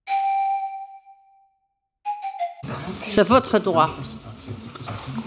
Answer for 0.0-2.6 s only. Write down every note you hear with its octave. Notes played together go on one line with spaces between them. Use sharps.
G5
G#5
G5
F5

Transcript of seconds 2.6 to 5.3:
C'est votre droit.